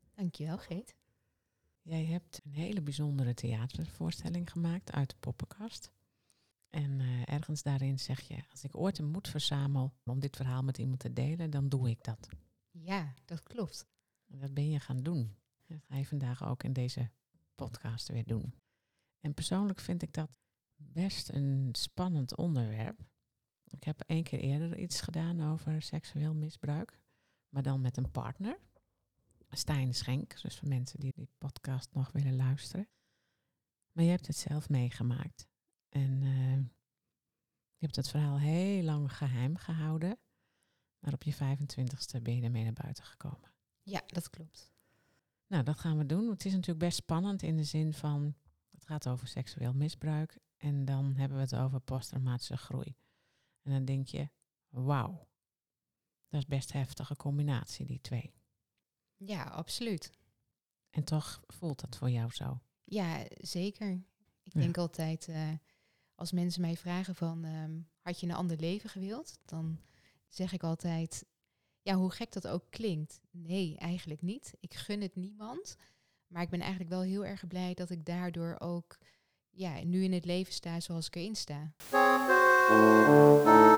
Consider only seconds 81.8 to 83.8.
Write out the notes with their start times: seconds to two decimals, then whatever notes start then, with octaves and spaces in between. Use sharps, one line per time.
81.93 C4 G#4 C#5
82.28 F#4 C5
82.69 A2
83.06 D3
83.46 A2 D#4 A4